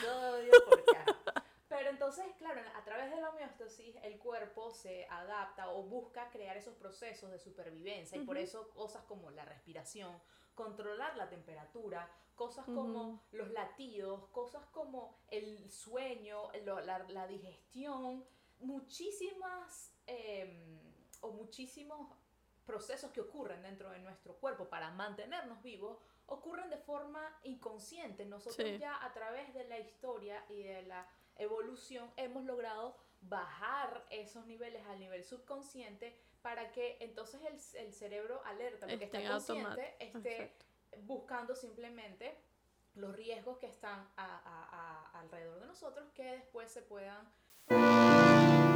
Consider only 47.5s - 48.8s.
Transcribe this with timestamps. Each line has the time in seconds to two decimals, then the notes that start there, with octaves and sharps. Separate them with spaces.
47.71 A#2 D4 B4
48.08 D3 F3 E4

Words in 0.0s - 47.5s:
episodio, porque, ajá. Pero entonces, claro, a través de la homeostasis el cuerpo se adapta o busca crear esos procesos de supervivencia y por eso cosas como la respiración, controlar la temperatura, cosas como los latidos, cosas como el sueño, la, digestión, muchísimas em, o muchísimos procesos que ocurren dentro de nuestro cuerpo para mantenernos vivos ocurren de forma inconsciente. Nosotros ya a través de la historia y de la evolución hemos logrado bajar esos niveles al nivel subconsciente para que entonces el, cerebro alerta, porque está consciente, esté buscando simplemente los riesgos que están alrededor de nosotros que después se puedan